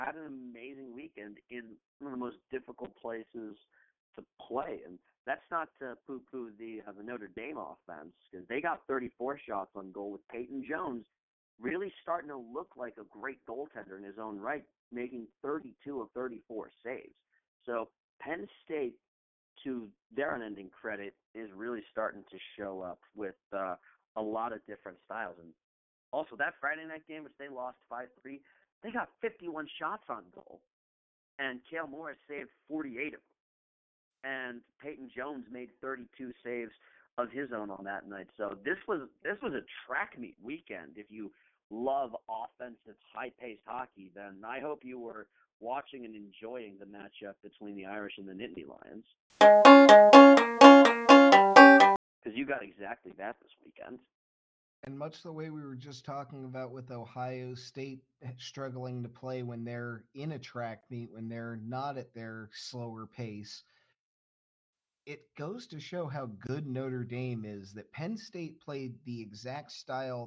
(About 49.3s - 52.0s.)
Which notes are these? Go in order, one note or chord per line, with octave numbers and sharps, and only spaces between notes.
G#3
C#4 F4
G#3
C#4 F4
A#3
C#4 F4
A#3
C#4 F4
G3
C#4 G4
G3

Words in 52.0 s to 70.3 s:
because you got exactly that this weekend. And much the way we were just talking about with Ohio State struggling to play when they're in a track meet, when they're not at their slower pace, it goes to show how good Notre Dame is that Penn State played the exact style